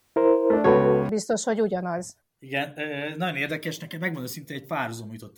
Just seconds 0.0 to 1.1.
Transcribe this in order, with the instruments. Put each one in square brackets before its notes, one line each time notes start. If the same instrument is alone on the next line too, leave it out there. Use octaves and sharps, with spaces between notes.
[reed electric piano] E4 A#4 C5
[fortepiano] A3 D4
[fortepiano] C#2 B3 C#5 [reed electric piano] F#4 A4 B4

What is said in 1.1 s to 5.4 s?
biztos, hogy ugyanaz. Igen, nagyon érdekes, nekem megmondom szinte egy párhuzam jutott